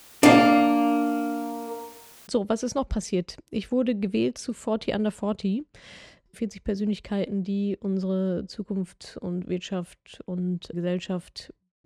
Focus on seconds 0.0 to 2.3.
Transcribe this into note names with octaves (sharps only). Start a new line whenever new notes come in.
A#3 D4 F5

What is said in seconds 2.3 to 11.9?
So, was ist noch passiert? Ich wurde gewählt zu 40 Under 40. 40 Persönlichkeiten, die unsere Zukunft und Wirtschaft und Gesellschaft